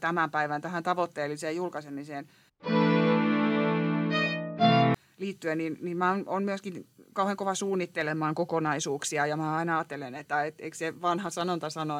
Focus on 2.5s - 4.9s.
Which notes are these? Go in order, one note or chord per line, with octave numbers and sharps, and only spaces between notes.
E3 A3 D4 B4
D#5
C3 E3 A3 F5